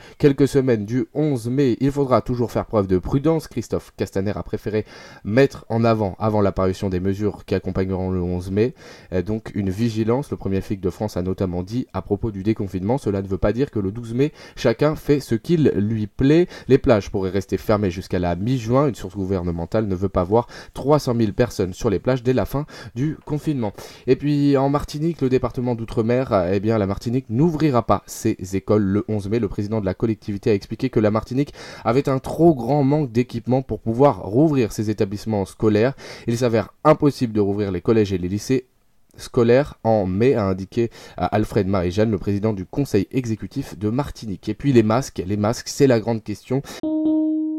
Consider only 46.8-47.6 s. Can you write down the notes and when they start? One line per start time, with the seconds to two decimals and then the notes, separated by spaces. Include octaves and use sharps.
46.83 D#4
47.05 D#4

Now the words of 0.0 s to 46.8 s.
quelques semaines du 11 mai, il faudra toujours faire preuve de prudence. Christophe Castaner a préféré mettre en avant, avant l'apparition des mesures qui accompagneront le 11 mai, euh, donc une vigilance. Le premier flic de France a notamment dit à propos du déconfinement, cela ne veut pas dire que le 12 mai, chacun fait ce qu'il lui plaît. Les plages pourraient rester fermées jusqu'à la mi-juin. Une source gouvernementale ne veut pas voir 300 000 personnes sur les plages dès la fin du confinement. Et puis en Martinique, le département d'outre-mer, eh bien la Martinique n'ouvrira pas ses écoles le 11 mai. Le président de la collectivité a expliqué que la Martinique avait un trop grand manque d'équipement pour pouvoir rouvrir ses établissements scolaires. Il s'avère impossible de rouvrir les collèges et les lycées scolaire en mai, a indiqué Alfred Marie-Jeanne, le président du conseil exécutif de Martinique. Et puis les masques, les masques, c'est la grande question.